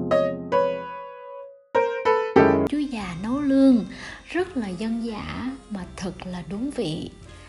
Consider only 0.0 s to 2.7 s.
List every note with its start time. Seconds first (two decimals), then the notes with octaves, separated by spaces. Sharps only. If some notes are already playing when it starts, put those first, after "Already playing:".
Already playing: E2 C3 F3 G#3 C4
0.11 C#5 D#5
0.52 B4 C#5
1.75 A#4 C5
2.05 A4 B4
2.36 F#2 D#3 G#3 C#4 E4 G4 A4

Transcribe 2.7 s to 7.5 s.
chuối già nấu lương, rất là dân dã mà thật là đúng vị